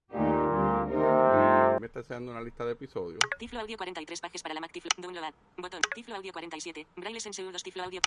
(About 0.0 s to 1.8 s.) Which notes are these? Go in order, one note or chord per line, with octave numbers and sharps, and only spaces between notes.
D#2 A#2 D#3 A3 D#4 G4
D2 D3 G3 C4 G4
C3 D#3 A#3 D#4 A#4
G2 F3 A3 D#4 A4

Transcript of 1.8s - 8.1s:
me está enseñando una lista de episodios. Tiflo Audio 43 pages para la Mac Tiflo. Download. Botón. Tiflo Audio 47. Braille en pseudos Tiflo Audio.